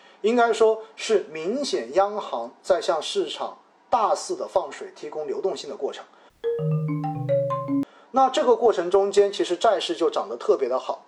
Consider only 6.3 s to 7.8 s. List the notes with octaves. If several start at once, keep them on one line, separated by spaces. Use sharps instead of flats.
A#4
D#3
D3
D4
G5
C3
C#5
C6
C#4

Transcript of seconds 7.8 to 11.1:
那这个过程中间，其实债市就涨得特别的好。